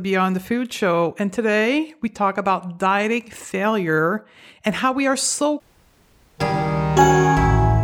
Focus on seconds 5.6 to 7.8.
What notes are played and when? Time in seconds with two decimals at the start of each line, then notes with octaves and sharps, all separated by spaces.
6.40 C#2 D#3 G3 E4 G#4
6.97 C#4 F#4 F#5 G#5
7.37 A1 D2 E4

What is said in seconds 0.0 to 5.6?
Beyond the Food Show, and today we talk about dieting failure and how we are so